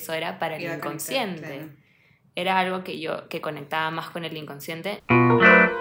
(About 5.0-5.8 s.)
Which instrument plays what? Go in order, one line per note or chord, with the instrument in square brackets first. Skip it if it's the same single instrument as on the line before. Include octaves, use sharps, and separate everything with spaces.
[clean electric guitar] B2 [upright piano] F4
[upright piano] A#4
[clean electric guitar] F#3 A3 D4 [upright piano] C5
[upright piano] B4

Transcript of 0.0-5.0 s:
eso era para el Iba inconsciente. claro. Era algo que yo, que conectaba más con el inconsciente,